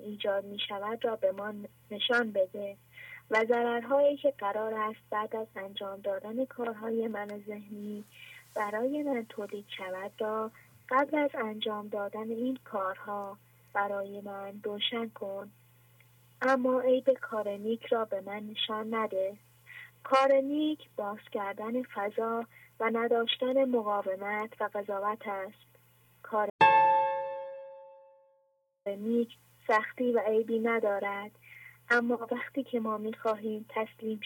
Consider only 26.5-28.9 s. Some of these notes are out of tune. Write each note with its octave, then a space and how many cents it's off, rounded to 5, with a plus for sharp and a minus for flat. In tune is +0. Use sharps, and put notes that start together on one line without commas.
C#5 -35 A5 +0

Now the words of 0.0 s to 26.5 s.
ایجاد می شود را به ما نشان بده و ضررهایی که قرار است بعد از انجام دادن کارهای من ذهنی برای من تولید شود را قبل از انجام دادن این کارها. برای من روشن کن. اما عیب کار نیک را به من نشان نده. کار نیک باز کردن فضا و نداشتن مقاومت و قضاوت است. کار